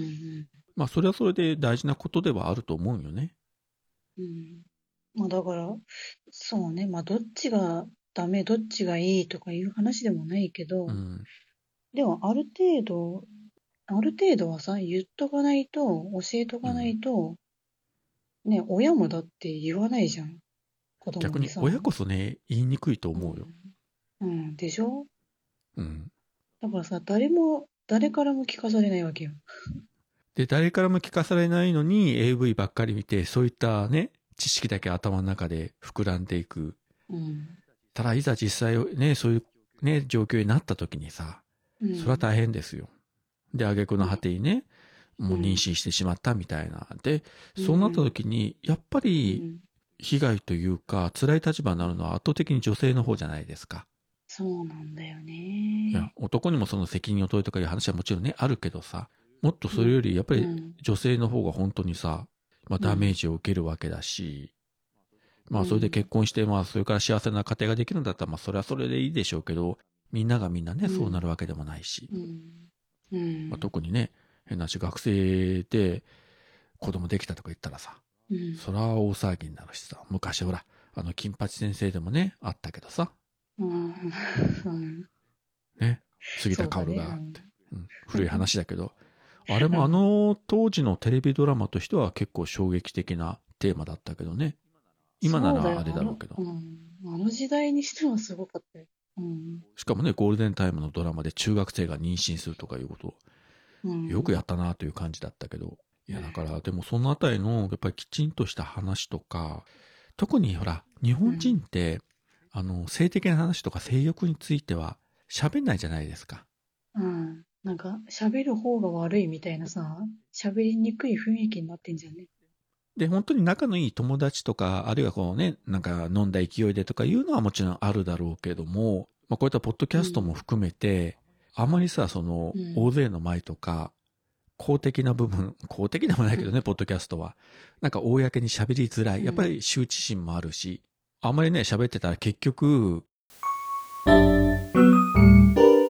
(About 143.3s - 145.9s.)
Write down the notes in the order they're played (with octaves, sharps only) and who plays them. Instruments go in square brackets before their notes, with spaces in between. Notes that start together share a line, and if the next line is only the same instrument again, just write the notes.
[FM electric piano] C#6
G1 F#2 D4 G4 E5 A6
F#3 B3 E6
D#6
D2 A2 G3 C#7
D4 G4 A#4 B4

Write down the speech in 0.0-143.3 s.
うん。まあそれはそれで大事なことではあると思うよね。うん。まあだから、そうね。まあどっちがダメ、どっちがいいとかいう話でもないけど、うん。でもある程度、ある程度はさ、言っとかないと、教えとかないと、ね、親もだって言わないじゃん。子供。逆に親こそね、言いにくいと思うよ。うん、でしょ？うん。だからさ、誰も、誰からも聞かされないわけよ。で、誰からも聞かされないのに AV ばっかり見て、そういったね、知識だけ頭の中で膨らんでいく。うん。ただ、いざ実際ね、そういうね、状況になった時にさ、うん、それは大変ですよ。で、挙句の果てにね、もう妊娠してしまったみたいな。で、そうなった時に、やっぱうりん被害というか、辛い立場になるのは圧倒的に女性の方じゃないですか。そうなんだよいやね。、男にもその責任を取るとかいう話はもちろんね、あるけどさ、もっとそれよりやっぱりうん女性の方が本当にさ、まあダメージを受けるわけだし、まあそれで結婚して、まあそれから幸せな家庭ができるんだったら、まあそれはそれでいいでしょうけど、みんながみんなね、うんそうなるわけでもないし。まあ特にね、変な話、学生で子供できたとか言ったらさ、うん。そら大騒ぎになるしさ、昔ほら、あの、金八先生でもね、あったけどさ、うん。うん。ね、杉田薫が、そうだねうん、古い話だけど、あれもあの当時のテレビドラマとしては結構衝撃的なテーマだったけどね。今ならあれだろうけどあ。のうん。あの時代にしてはすごかったよ。うん。しかもね、ゴールデンタイムのドラマで中学生が妊娠するとかいうことうん、よくやったなという感じだったけど。いや、だから、でもそのあたりの、やっぱりきちんとした話とか、特にほら、日本人って、あの、性的な話とか性欲については喋んないじゃないですか。うん。なんか、喋る方が悪いみたいなさ、喋りにくい雰囲気になってんじゃんね。で、本当に仲のいい友達とか、あるいはこうね、なんか飲んだ勢いでとかいうのはもちろんあるだろうけども、まあこういったポッドキャストも含めて、あまりさ、そのうん、大勢の前とか、公的な部分、公的でもないけどね、ポッドキャストは。なんか公に喋りづらい。やっぱり羞恥心もあるし、あまりね、喋ってたら結局、